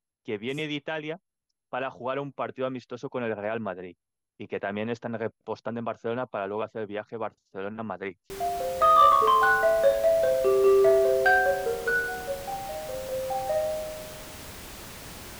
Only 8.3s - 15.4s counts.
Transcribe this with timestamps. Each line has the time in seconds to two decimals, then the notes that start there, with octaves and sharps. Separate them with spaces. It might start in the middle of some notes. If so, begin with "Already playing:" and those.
Already playing: G4
8.40 F5
8.60 C5
8.81 E5 D#6
8.96 D6
9.01 C#5
9.12 C#6
9.22 A4
9.27 C6
9.42 G5 F#6
9.63 E5
9.84 C#5
10.04 E5
10.23 C5
10.44 G4
10.64 G4
10.84 E5
11.05 C5
11.25 F#5 G6
11.46 C#5
11.66 A#4
11.86 A#4 F#6
12.08 F#5
12.27 C#5
12.47 G5
12.69 D#5
12.89 C5
13.09 C5
13.30 G5
13.49 D#5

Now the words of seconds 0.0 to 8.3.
que viene de Italia para jugar un partido amistoso con el Real Madrid y que también están repostando en Barcelona para luego hacer el viaje Barcelona-Madrid.